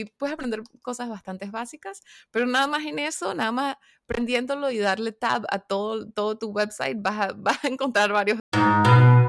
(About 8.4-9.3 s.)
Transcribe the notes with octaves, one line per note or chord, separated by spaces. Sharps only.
G#2
B2